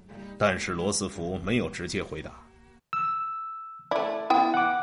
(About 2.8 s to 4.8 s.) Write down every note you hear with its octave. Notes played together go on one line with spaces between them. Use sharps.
E6
A3 E4 D5
B3 E4 G5
F#5 D6